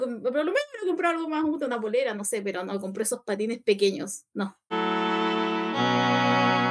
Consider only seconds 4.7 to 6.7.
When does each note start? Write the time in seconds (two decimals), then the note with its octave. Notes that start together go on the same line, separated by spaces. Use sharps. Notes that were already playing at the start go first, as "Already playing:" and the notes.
Already playing: F#3 A3 E4 A4
5.74 B2 F#3 C#4